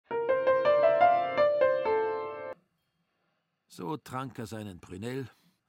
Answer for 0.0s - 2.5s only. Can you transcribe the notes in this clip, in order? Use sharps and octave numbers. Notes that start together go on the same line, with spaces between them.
A#4
C5
C5
D5
E5
F5
D5
C5
A4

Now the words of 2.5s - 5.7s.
So trank er seinen Prünell,